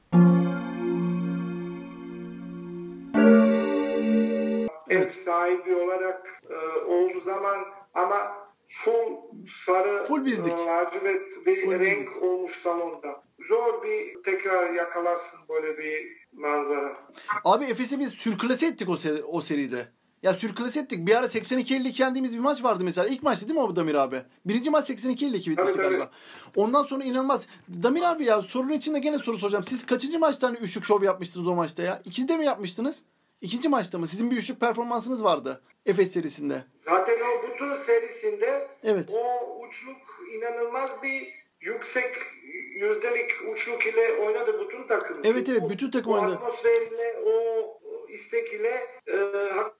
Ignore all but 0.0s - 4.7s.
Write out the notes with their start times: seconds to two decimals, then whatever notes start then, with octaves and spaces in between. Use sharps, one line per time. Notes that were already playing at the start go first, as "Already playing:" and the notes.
0.13 F3 A#3 C#4 F4
3.14 A3 D4 G4 A#4 C#5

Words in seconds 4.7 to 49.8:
ev sahibi olarak e, olduğu zaman ama full sarı Full bizdik. e, lacivert bir Full renk olmuş salonda. Zor bir tekrar yakalarsın böyle bir manzara. Abi Efes'i biz sürklase ettik o, seri- o seride. Ya sürklase ettik. Bir ara 82-52 yendiğimiz bir maç vardı mesela. İlk maçtı değil mi o Damir abi? Birinci maç 82-52 bitmişti tabii. galiba. Ondan sonra inanılmaz. Damir abi ya sorunun içinde gene soru soracağım. Siz kaçıncı maçta hani üçlük şov yapmıştınız o maçta ya? İkide mi yapmıştınız? İkinci maçta mı? Sizin bir üçlük performansınız vardı Efes serisinde. Zaten o bütün serisinde Evet. o uçluk inanılmaz bir yüksek yüzdelik uçluk ile oynadı bütün takım. Evet, evet, bütün takım o oynadı. atmosferiyle o